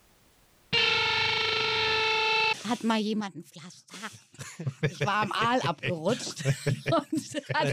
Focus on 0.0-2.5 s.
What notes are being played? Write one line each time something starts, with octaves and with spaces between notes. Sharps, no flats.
A4 A#4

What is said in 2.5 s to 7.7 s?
hat mal jemand ein Pflaster? Ich war am Aal abgerutscht und hatte